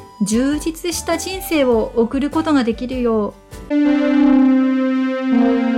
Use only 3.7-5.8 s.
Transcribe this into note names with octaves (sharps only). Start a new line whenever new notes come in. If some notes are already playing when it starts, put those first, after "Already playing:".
Already playing: D4
C4
C4
A#3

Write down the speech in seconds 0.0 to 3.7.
充実した人生を送ることができるよう、